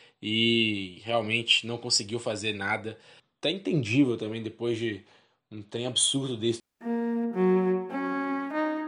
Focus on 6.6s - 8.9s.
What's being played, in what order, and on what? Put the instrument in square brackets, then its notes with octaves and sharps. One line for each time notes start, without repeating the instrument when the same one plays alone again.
[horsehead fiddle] A#3
F#3
C#4
D#4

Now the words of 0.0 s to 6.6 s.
E realmente não conseguiu fazer nada. Tá entendível também depois de um trem absurdo desse.